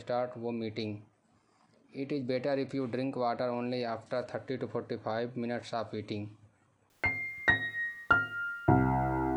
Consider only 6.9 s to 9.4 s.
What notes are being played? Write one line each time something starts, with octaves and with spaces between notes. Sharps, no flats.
C7
A#6
F6
C2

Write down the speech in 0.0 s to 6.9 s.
start vomiting. It is better if you drink water only after 30 to 45 minutes of eating.